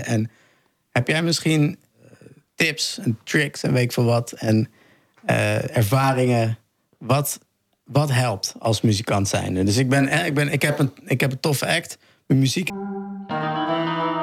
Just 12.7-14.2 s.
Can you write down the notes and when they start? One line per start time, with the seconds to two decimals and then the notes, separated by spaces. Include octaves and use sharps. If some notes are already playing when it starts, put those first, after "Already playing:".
Already playing: G3
13.31 D#3 A#3
13.43 D#4
13.56 E4
13.68 E3 E4
13.87 D#4